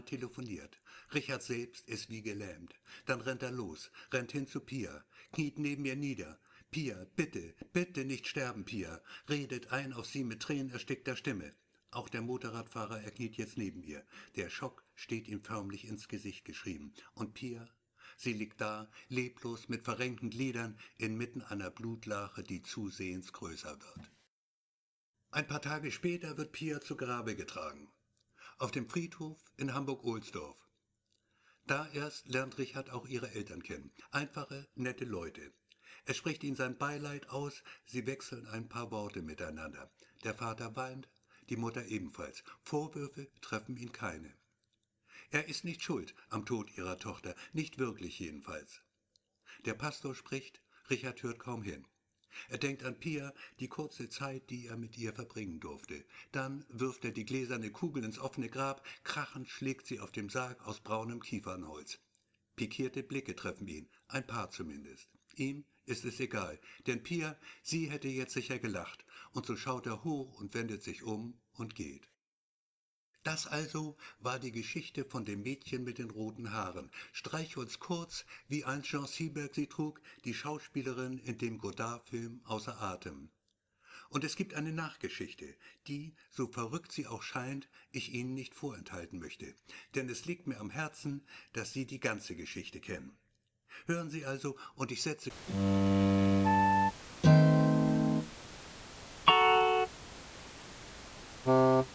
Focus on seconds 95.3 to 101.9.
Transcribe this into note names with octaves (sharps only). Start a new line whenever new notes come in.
G2
A5
D#3 A3 C4 B4 C5
F#4 A4 F#5 A#5 C#6
C3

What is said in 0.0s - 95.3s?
telefoniert. Richard selbst ist wie gelähmt. Dann rennt er los, rennt hin zu Pia, kniet neben ihr nieder. Pia, bitte, bitte nicht sterben, Pia, redet ein auf sie mit tränenerstickter Stimme. Auch der Motorradfahrer erkniet jetzt neben ihr. Der Schock steht ihm förmlich ins Gesicht geschrieben. Und Pia, sie liegt da, leblos mit verrenkten Gliedern, inmitten einer Blutlache, die zusehends größer wird. Ein paar Tage später wird Pia zu Grabe getragen. Auf dem Friedhof in Hamburg-Ohlsdorf. Da erst lernt Richard auch ihre Eltern kennen. Einfache, nette Leute. Er spricht ihnen sein Beileid aus, sie wechseln ein paar Worte miteinander. Der Vater weint, die Mutter ebenfalls. Vorwürfe treffen ihn keine. Er ist nicht schuld am Tod ihrer Tochter, nicht wirklich jedenfalls. Der Pastor spricht, Richard hört kaum hin. Er denkt an Pia, die kurze Zeit, die er mit ihr verbringen durfte. Dann wirft er die gläserne Kugel ins offene Grab, krachend schlägt sie auf dem Sarg aus braunem Kiefernholz. Pikierte Blicke treffen ihn, ein paar zumindest. Ihm ist es egal, denn Pia, sie hätte jetzt sicher gelacht, und so schaut er hoch und wendet sich um und geht. Das also war die Geschichte von dem Mädchen mit den roten Haaren. Streichholz kurz, wie einst Jean Sieberg sie trug, die Schauspielerin in dem Godard-Film Außer Atem. Und es gibt eine Nachgeschichte, die, so verrückt sie auch scheint, ich Ihnen nicht vorenthalten möchte. Denn es liegt mir am Herzen, dass Sie die ganze Geschichte kennen. Hören Sie also, und ich setze